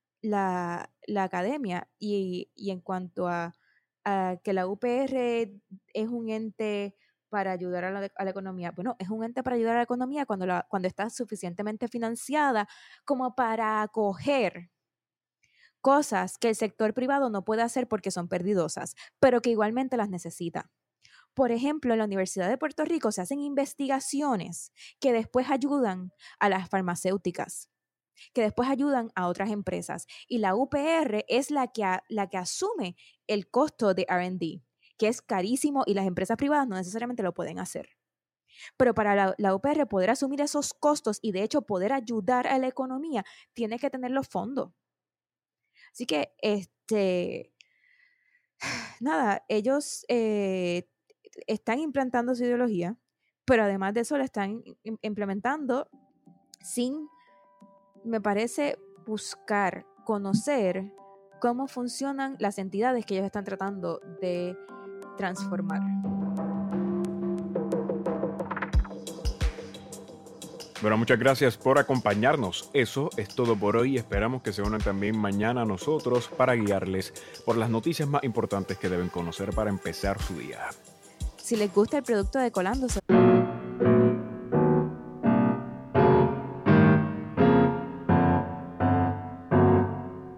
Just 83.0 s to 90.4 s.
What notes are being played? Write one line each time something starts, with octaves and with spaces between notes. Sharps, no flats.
B1 A#2 F#3
A#1 A2 F#3 B3
D#2 D#3 F#3 B3
C2 A#2 G3 A#3 D4
F1 D#2 C#3 F#3 A#3
A1 G2 D#3
F2 C#3 F3 A#3
F#1 F2 D3 F3
G1 F2 D3
G1 F2 D3 F#3 A#3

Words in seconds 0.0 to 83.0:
la, academia y, en cuanto a, a, que la UPR es un ente para ayudar a la, economía? Bueno, es un ente para ayudar a la economía cuando, la, cuando está suficientemente financiada como para acoger cosas que el sector privado no puede hacer porque son perdidosas, pero que igualmente las necesita. Por ejemplo, en la Universidad de Puerto Rico se hacen investigaciones que después ayudan a las farmacéuticas, que después ayudan a otras empresas. Y la UPR es la que, la que asume el costo de RD que es carísimo y las empresas privadas no necesariamente lo pueden hacer. Pero para la, UPR poder asumir esos costos y de hecho poder ayudar a la economía, tiene que tener los fondos. Así que, este, nada, ellos eh, están implantando su ideología, pero además de eso la están implementando sin, me parece, buscar, conocer cómo funcionan las entidades que ellos están tratando de transformar. Bueno, muchas gracias por acompañarnos. Eso es todo por hoy. Esperamos que se unan también mañana a nosotros para guiarles por las noticias más importantes que deben conocer para empezar su día. Si les gusta el producto de Colándose